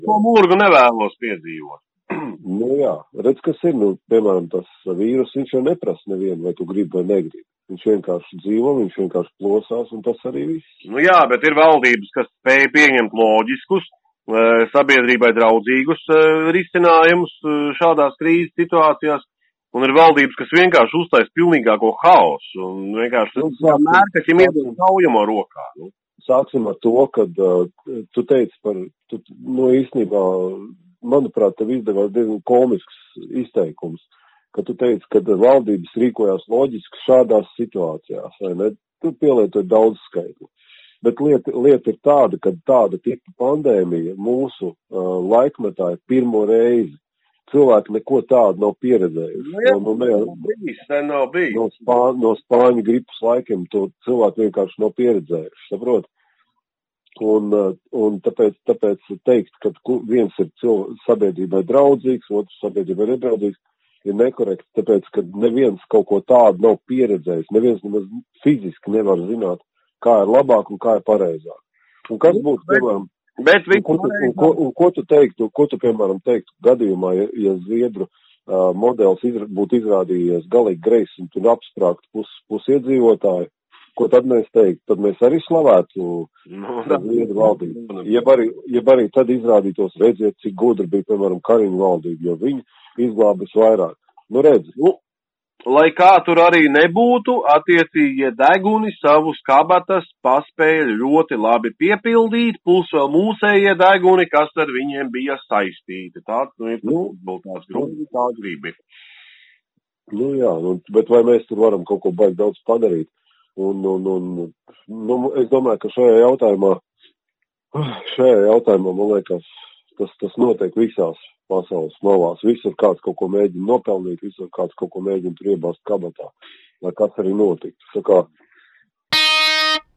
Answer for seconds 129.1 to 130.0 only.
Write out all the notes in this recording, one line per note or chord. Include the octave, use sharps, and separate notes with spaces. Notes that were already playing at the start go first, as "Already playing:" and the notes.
D#4